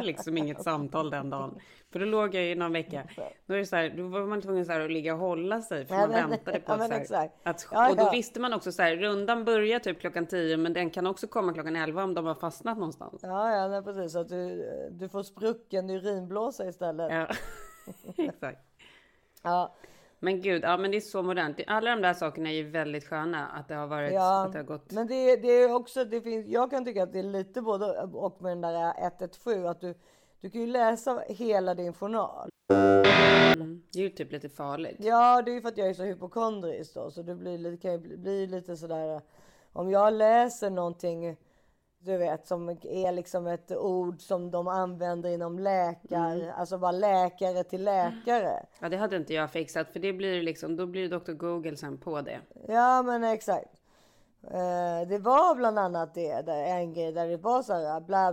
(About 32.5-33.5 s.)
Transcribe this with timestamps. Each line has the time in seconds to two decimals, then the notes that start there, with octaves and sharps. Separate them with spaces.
32.69 G2
33.05 E2 G3 G#3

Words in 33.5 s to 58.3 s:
Mm, det är ju typ lite farligt. Ja, det är ju för att jag är så hypokondrisk då, så det blir, lite- kan ju bli, bli lite sådär. Om jag läser någonting, du vet, som är liksom ett ord som de använder inom läkar, alltså bara läkare till läkare. Ja, det hade inte jag fixat. För det blir liksom, då blir Dr. Google sen på det. Ja, men exakt. Eh, det var bland annat det, där en grej där det var så här bla